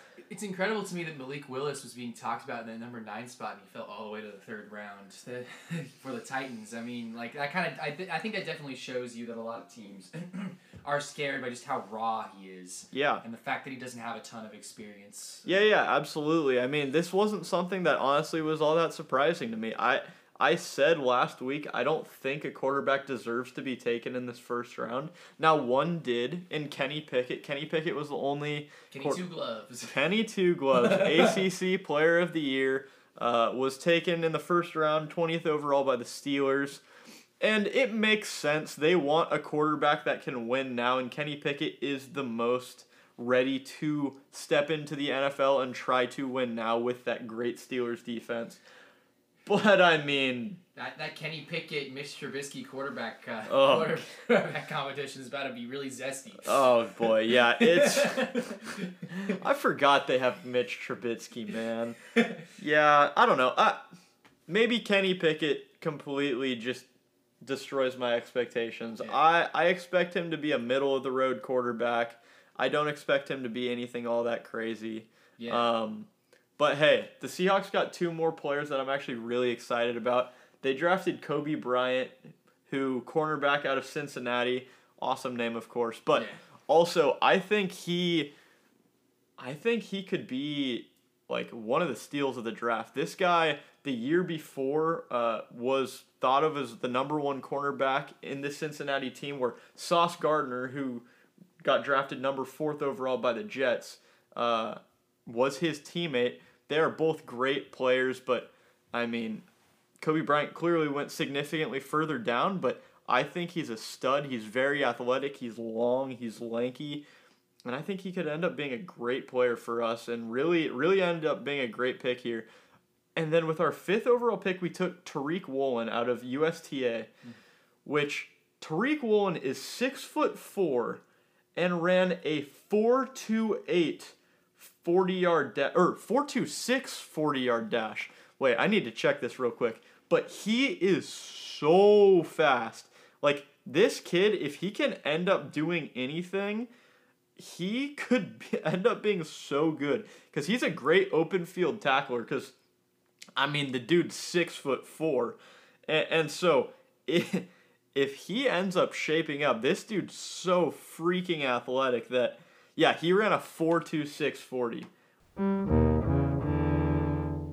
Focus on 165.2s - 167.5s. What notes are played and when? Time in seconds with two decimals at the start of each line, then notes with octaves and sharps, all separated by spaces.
165.38 G3
165.67 D#2 B2
166.04 E2 C#3
166.42 E2 D3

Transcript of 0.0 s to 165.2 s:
It's incredible to me that Malik Willis was being talked about in the number nine spot, and he fell all the way to the third round for the Titans. I mean, like that kind of I, th- I think that definitely shows you that a lot of teams are scared by just how raw he is. Yeah. And the fact that he doesn't have a ton of experience. Yeah, yeah, absolutely. I mean, this wasn't something that honestly was all that surprising to me. I I said last week I don't think a quarterback deserves to be taken in this first round. Now one did in Kenny Pickett. Kenny Pickett was the only Kenny Two Gloves. Kenny Two Gloves, ACC Player of the Year, uh, was taken in the first round, twentieth overall by the Steelers. And it makes sense. They want a quarterback that can win now, and Kenny Pickett is the most ready to step into the NFL and try to win now with that great Steelers defense. But I mean, that that Kenny Pickett, Mitch Trubisky quarterback uh, oh. quarterback competition is about to be really zesty. Oh boy, yeah, it's. I forgot they have Mitch Trubisky, man. Yeah, I don't know. Uh, maybe Kenny Pickett completely just destroys my expectations. Yeah. I I expect him to be a middle of the road quarterback. I don't expect him to be anything all that crazy. Yeah. Um, but hey, the Seahawks got two more players that I'm actually really excited about. They drafted Coby Bryant, who cornerback out of Cincinnati, awesome name of course, but Yeah. also I think he I think he could be like one of the steals of the draft. This guy the year before uh, was thought of as the number one cornerback in the Cincinnati team where Sauce Gardner, who got drafted number fourth overall by the Jets, uh, was his teammate. They are both great players, but I mean, Coby Bryant clearly went significantly further down, but I think he's a stud. He's very athletic, he's long, he's lanky, and I think he could end up being a great player for us and really, really end up being a great pick here. And then with our fifth overall pick, we took Tariq Woolen out of USTA, which Tariq Woolen is six foot four and ran a 428 40 yard dash or 426 40 yard dash. Wait, I need to check this real quick. But he is so fast. Like this kid, if he can end up doing anything, he could be, end up being so good because he's a great open field tackler. Because I mean, the dude's six foot four, and, and so if, if he ends up shaping up, this dude's so freaking athletic that yeah, he ran a four two six forty,